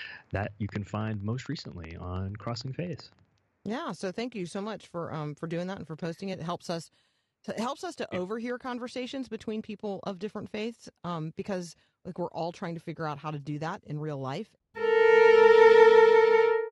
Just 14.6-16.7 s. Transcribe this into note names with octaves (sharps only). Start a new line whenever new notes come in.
A4 A#4